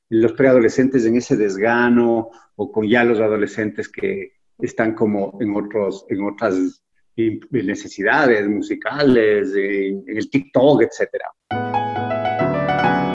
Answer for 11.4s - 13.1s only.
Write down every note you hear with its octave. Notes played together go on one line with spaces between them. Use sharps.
A2 G#3 B3 F#5
G#5
A2 G#3 B3 F#5
E5
F#5
D2 C#3 F#3 B3 E5
D5
F#5
F#5
D2 C#3 F#3 B3 G#5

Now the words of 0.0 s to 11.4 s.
los preadolescentes en ese desgano, o con ya los adolescentes que están como en, otros, en otras necesidades musicales, en, en el TikTok, etcétera.